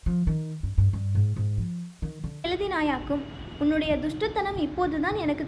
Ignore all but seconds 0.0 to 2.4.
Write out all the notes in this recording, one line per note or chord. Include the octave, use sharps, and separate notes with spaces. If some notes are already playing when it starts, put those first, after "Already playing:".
F3
D#3
G2
G2
G2
G#2
G#2
F3
D#3
D3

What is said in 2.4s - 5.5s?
எழுதினாயாக்கும்? உன்னுடைய துஷ்டத்தனம் இப்போதுதான் எனக்கு